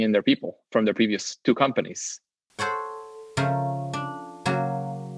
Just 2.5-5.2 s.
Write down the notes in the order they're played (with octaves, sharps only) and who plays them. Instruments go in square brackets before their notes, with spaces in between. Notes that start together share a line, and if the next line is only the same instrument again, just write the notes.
[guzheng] A4 C5 C#5 F#5
C#3 F3 A3 A#4
D4
C#3 F#3 A#3